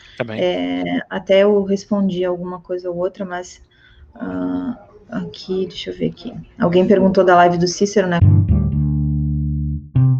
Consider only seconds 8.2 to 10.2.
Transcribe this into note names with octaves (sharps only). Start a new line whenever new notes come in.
G2 A#2 D3 E3
D2 A2 G3
D2
C3